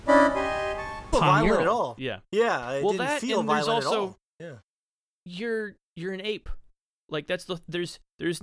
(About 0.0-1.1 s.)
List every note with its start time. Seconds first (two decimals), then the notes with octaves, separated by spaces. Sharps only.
0.08 C#4 D4 E4 D5 D#5 B5
0.35 G4 D#5 G#5 C6
0.78 A5 C#6